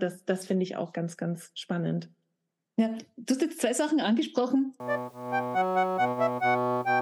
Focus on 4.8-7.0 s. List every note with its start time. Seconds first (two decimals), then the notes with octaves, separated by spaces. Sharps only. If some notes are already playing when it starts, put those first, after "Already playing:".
Already playing: B2
4.88 D5
5.11 B2
5.32 G5
5.54 F#3 F#5
5.76 F#5
5.98 B2 F#5
6.20 E5
6.41 B2 F#5
6.85 B2 G5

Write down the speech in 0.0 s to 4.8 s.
Das, das finde ich auch ganz, ganz spannend. Ja, du hast jetzt zwei Sachen angesprochen.